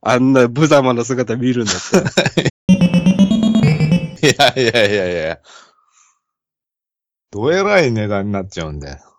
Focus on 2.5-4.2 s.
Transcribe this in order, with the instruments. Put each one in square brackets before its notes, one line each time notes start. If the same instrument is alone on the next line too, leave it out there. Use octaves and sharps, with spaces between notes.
[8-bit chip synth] F#3
F3
F3
F#3
G3
A3
A3
A3
D3
D#3
D#3
F3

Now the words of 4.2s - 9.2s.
いやいやいやいや。どえらい値段になっちゃうんで。